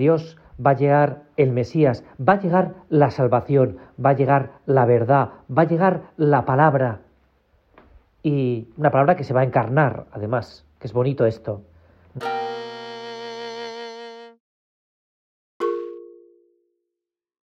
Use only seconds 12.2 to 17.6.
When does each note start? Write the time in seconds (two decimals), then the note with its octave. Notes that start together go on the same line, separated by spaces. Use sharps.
12.21 B2 A#3 A#4 G5
15.60 F4 G#4 A#4 C#6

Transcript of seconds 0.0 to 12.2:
Dios, va a llegar el Mesías, va a llegar la salvación, va a llegar la verdad, va a llegar la palabra. Y una palabra que se va a encarnar, además, que es bonito esto.